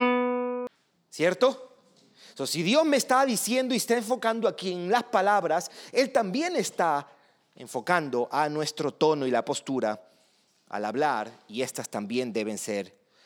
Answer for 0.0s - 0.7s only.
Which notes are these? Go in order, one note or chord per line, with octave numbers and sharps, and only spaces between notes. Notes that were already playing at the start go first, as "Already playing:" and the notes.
Already playing: B3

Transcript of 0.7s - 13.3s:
¿Cierto? Entonces, si Dios me está diciendo y está enfocando aquí en las palabras, Él también está enfocando a nuestro tono y la postura al hablar y estas también deben ser